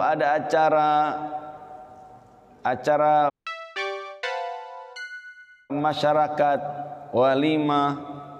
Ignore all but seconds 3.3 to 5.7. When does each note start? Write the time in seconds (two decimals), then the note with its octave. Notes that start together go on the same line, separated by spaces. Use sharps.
3.47 E5
3.76 G4 D5 G5 C#6 D6
4.23 B4 C5 F5 F#5 A5 B5
4.96 F#6 C7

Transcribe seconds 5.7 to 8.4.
masyarakat walimah